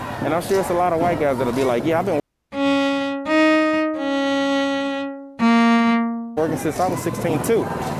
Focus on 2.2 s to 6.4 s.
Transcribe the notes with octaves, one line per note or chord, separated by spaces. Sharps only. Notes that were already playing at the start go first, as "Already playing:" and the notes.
C#4
D#4
C#4
A#3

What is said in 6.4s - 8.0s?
working since I was 16 too.